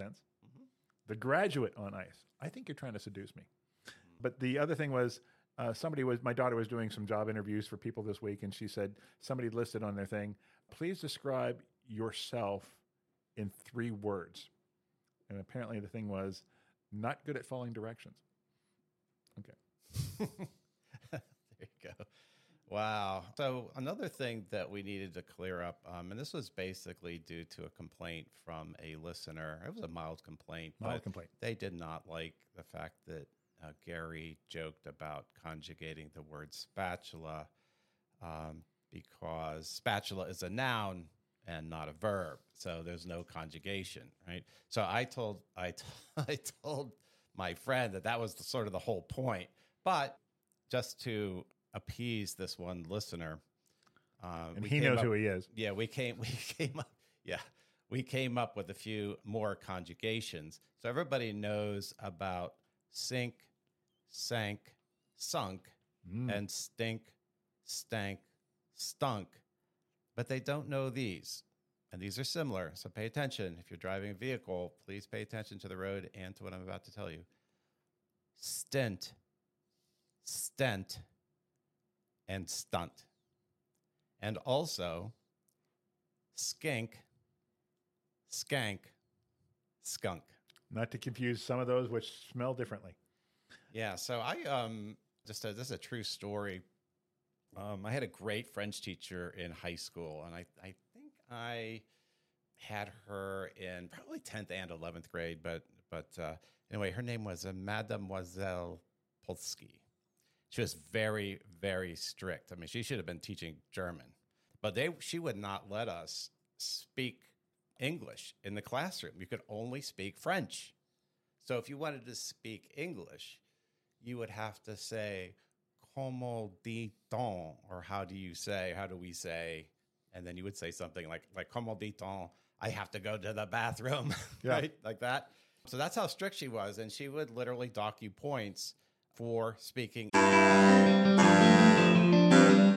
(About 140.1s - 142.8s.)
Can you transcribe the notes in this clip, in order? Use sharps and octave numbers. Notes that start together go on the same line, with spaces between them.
G2 E4
E4
G3
C4
G3
G3
F2
G2 F3
A3
A3
F3
F3
D4
G2 C4
G3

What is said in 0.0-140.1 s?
sense. The Graduate on ice. I think you're trying to seduce me. But the other thing was uh, somebody was my daughter was doing some job interviews for people this week, and she said somebody listed on their thing, please describe yourself in three words. And apparently the thing was not good at following directions. Okay. There you go. Wow. So another thing that we needed to clear up, um, and this was basically due to a complaint from a listener. It was a mild complaint. Mild complaint. They did not like the fact that uh, Gary joked about conjugating the word spatula um, because spatula is a noun and not a verb. So there's no conjugation, right? So I told I, t- I told my friend that that was the, sort of the whole point. But just to appease this one listener, uh, And he knows up- who he is. yeah, we came we came up yeah, we came up with a few more conjugations. So everybody knows about sink, sank, sunk, and stink, stank, stunk. But they don't know these. And these are similar. So pay attention. If you're driving a vehicle, please pay attention to the road and to what I'm about to tell you. Stint, stent, and stunt. And also skink, skank, skunk. Not to confuse some of those which smell differently. Yeah, so I um just a, this is a true story. Um, I had a great French teacher in high school, and I I think I had her in probably tenth and eleventh grade, but but uh, anyway, her name was uh, Mademoiselle Polsky. She was very very strict. I mean, she should have been teaching German, but they she would not let us speak English in the classroom. You could only speak French. So if you wanted to speak English, you would have to say "Comment dit-on?" or "How do you say?" "How do we say?" And then you would say something like like "Comment dit-on?" I have to go to the bathroom, right? Like that. So that's how strict she was, and she would literally dock you points for speaking